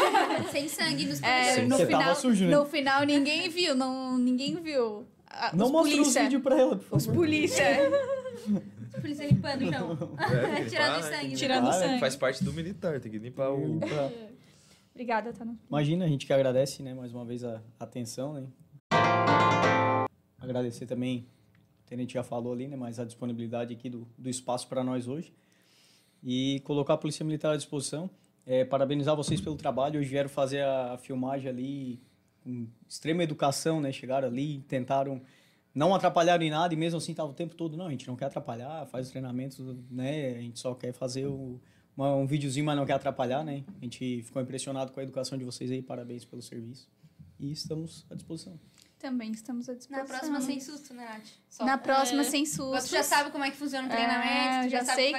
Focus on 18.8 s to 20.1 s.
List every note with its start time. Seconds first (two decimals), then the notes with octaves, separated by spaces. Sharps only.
18.91 A2 F3 A#3 G4
19.04 F4
19.27 A2 F3 A#3 D4
19.40 F4
19.51 F4
19.62 A2 A3 C4 G4